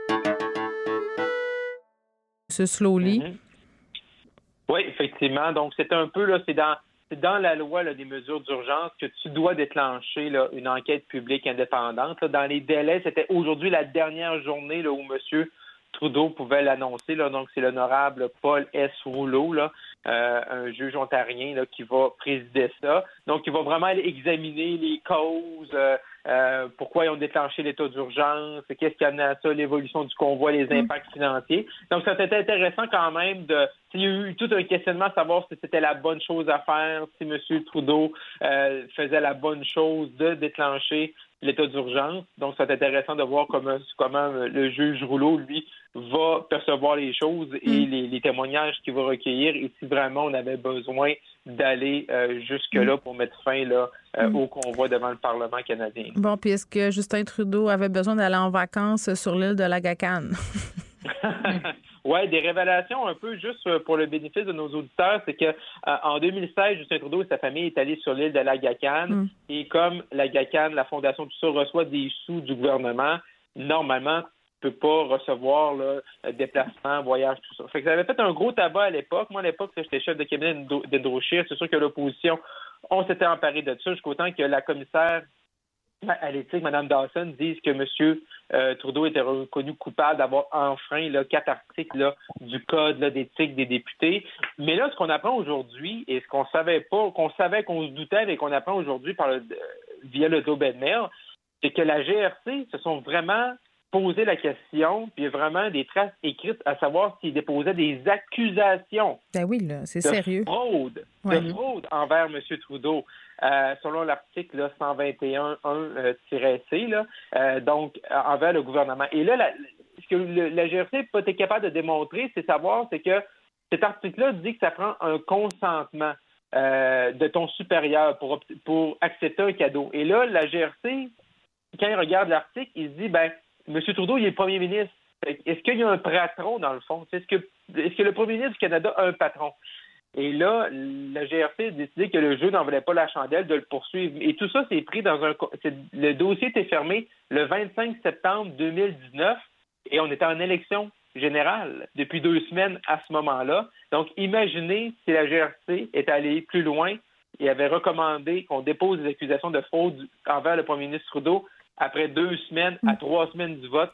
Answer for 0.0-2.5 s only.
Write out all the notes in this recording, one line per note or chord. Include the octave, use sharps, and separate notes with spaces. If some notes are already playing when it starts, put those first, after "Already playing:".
Already playing: A4
A2
G#2
A2
A2
A2
G#4
A4
A2 B4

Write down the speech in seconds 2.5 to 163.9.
Slowly. Mhm. Oui, effectivement. Donc, c'est un peu, là, c'est dans, c'est dans la loi là, des mesures d'urgence que tu dois déclencher là, une enquête publique indépendante. là. Dans les délais, c'était aujourd'hui la dernière journée là, où M. Trudeau pouvait l'annoncer. Là. Donc, c'est l'honorable Paul S. Rouleau, là, euh, un juge ontarien là, qui va présider ça. Donc, il va vraiment aller examiner les causes, euh, euh, pourquoi ils ont déclenché l'état d'urgence, qu'est-ce qui a amené à ça, l'évolution du convoi, les impacts financiers. Donc, ça c'était intéressant quand même de. Il y a eu tout un questionnement à savoir si c'était la bonne chose à faire, si M. Trudeau euh, faisait la bonne chose de déclencher l'état d'urgence. Donc, c'est intéressant de voir comment, comment le juge Rouleau, lui, va percevoir les choses et les, les témoignages qu'il va recueillir et si vraiment on avait besoin d'aller euh, jusque-là pour mettre fin là, euh, Mm. au convoi devant le Parlement canadien. Bon, puis est-ce que Justin Trudeau avait besoin d'aller en vacances sur l'île de Lagacan? Ouais, des révélations un peu juste euh, pour le bénéfice de nos auditeurs, c'est que euh, en 2016, Justin Trudeau et sa famille est allé sur l'île de Lagacan Mm. et comme Lagacan, la fondation tout ça reçoit des sous du gouvernement, normalement peut pas recevoir là, euh, déplacement, voyage, tout ça. Fait que ça avait fait un gros tabac à l'époque. Moi, à l'époque, j'étais chef de cabinet Scheer. C'est sûr que l'opposition, on s'était emparé de ça jusqu'au temps que la commissaire à l'éthique, Mme Dawson, dise que M. euh, Trudeau était reconnu coupable d'avoir enfreint là, quatre articles là, du code d'éthique des députés. Mais là, ce qu'on apprend aujourd'hui, et ce qu'on savait pas, qu'on savait, qu'on se doutait, mais qu'on apprend aujourd'hui par le, euh, via le Mail, c'est que la GRC se sont vraiment posé la question, puis vraiment des traces écrites à savoir s'ils déposaient des accusations Ben oui, là, c'est de sérieux. fraude, Ouais. de fraude envers M. Trudeau, euh, selon l'article là, 121.1-C, là, euh, donc euh, envers le gouvernement. Et là, la, ce que le- la GRC n'a pas été capable de démontrer, c'est savoir, c'est que cet article-là dit que ça prend un consentement euh, de ton supérieur pour, pour accepter un cadeau. Et là, la GRC, quand il regarde l'article, il se dit, ben, M. Trudeau, il est premier ministre. Est-ce qu'il y a un patron, dans le fond? Est-ce que, que le premier ministre du Canada a un patron? Et là, la GRC a décidé que le jeu n'en valait pas la chandelle de le poursuivre. Et tout ça, c'est pris dans un. Le dossier était fermé le 25 septembre 2019 et on était en élection générale depuis deux semaines à ce moment-là. Donc, imaginez si la GRC est allée plus loin et avait recommandé qu'on dépose des accusations de fraude envers le premier ministre Trudeau après deux semaines à trois semaines du vote.